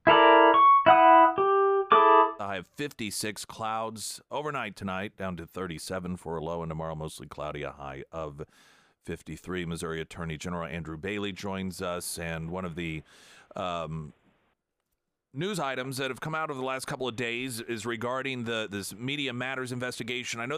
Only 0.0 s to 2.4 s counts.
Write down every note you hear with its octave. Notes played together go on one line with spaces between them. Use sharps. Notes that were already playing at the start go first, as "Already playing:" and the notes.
E4 A4 A#4 D5
C#6
E4 F#5 D#6
G4
E4 G#4 A4 D6